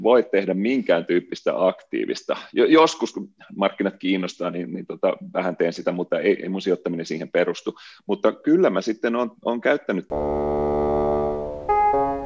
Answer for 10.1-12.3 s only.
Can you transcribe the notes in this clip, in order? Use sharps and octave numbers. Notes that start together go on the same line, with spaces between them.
D2
G#4
C#3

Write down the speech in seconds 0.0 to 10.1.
voi tehdä minkään tyyppistä aktiivista. Joskus, kun markkinat kiinnostaa, niin, niin tota, vähän teen sitä, mutta ei, ei mun sijoittaminen siihen perustu. Mutta kyllä mä sitten on käyttänyt